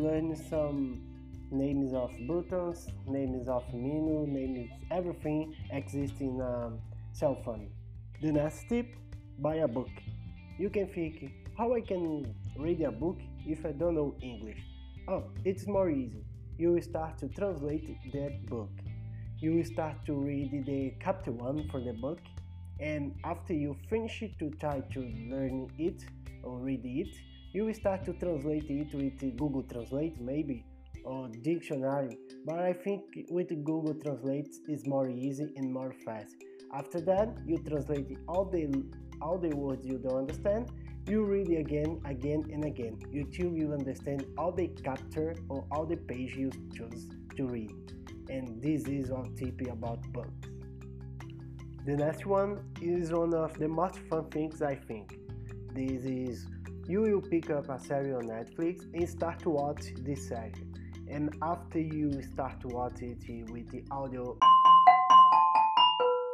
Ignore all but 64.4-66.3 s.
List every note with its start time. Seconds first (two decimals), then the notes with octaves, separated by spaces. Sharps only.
64.42 C6
64.65 C6
64.87 F#5
65.10 C6
65.32 A5
65.55 A5
65.77 B5
66.00 B4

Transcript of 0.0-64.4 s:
learn some names of buttons, names of menu, names everything exists in a cell phone. The next tip, buy a book. You can think how I can read a book if I don't know English. Oh, it's more easy. You will start to translate that book. You will start to read the chapter 1 for the book and after you finish it to try to learn it or read it you will start to translate it with google translate maybe or dictionary. But i think with google translate is more easy and more fast. After that you translate all the all the words you don't understand you read it again again and again until you understand all the chapter or all the page you choose to read and this is our tip about books. The next one is one of the most fun things I think. This is you will pick up a series on Netflix and start to watch this series. And after you start to watch it with the audio